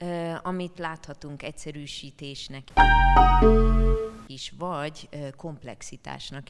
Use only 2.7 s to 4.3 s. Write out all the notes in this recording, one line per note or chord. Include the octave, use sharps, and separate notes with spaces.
D#1 G5 A#5 G6
F1
F#5 A#5 D#6
A3